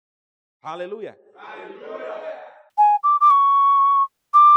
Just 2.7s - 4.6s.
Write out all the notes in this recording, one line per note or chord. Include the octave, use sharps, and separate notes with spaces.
G#5
D6
D6
C#6
D6